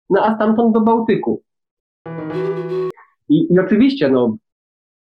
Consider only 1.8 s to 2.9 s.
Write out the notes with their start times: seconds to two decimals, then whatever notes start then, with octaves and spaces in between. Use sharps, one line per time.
2.06 E3
2.18 D#3
2.30 E3 F#4
2.43 G4
2.56 F#4
2.69 F#4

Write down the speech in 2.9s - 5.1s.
I, i oczywiście, no,